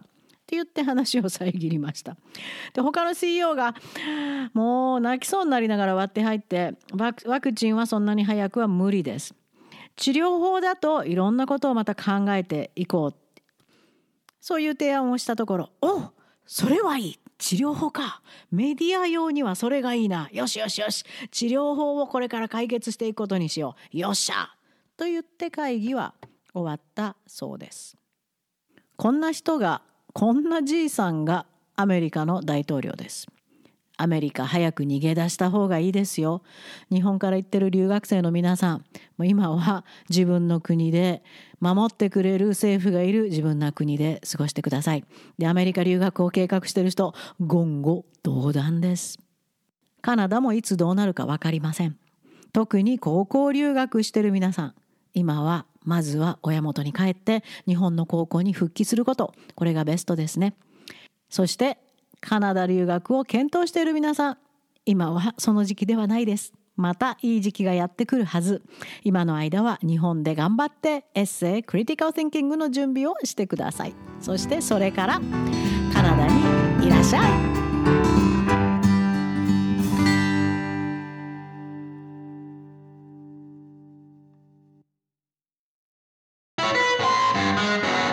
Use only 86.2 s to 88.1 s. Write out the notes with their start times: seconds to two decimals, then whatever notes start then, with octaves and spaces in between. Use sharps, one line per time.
86.59 E4 C#5
86.75 B4
87.00 A2 C6
87.35 G2
87.57 G#3
87.83 E2 F#3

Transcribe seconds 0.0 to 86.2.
って言って話を遮りました。で他の CEO が もう泣きそうになりながら割って入ってワクチンはそんなに早くは無理です。治療法だといろんなことをまた考えていこうそういう提案をしたところ「おそれはいい治療法かメディア用にはそれがいいなよしよしよし治療法をこれから解決していくことにしようよっしゃ!」と言って会議は終わったそうです。こんな人がこんなじいさんがアメリカの大統領です。アメリカ早く逃げ出した方がいいですよ。日本から行ってる留学生の皆さん、もう今は自分の国で守ってくれる政府がいる自分の国で過ごしてください。で、アメリカ留学を計画してる人、言語道断です。カナダもいつどうなるか分かりません。特に高校留学してる皆さん、今はまずは親元に帰って日本の高校に復帰すること、これがベストですね。そしてカナダ留学を検討している皆さん、今はその時期ではないです。またいい時期がやってくるはず。今の間は日本で頑張ってエッセイ、クリティカル・ティンキングの準備をしてください。そしてそれからカナダにいらっしゃい。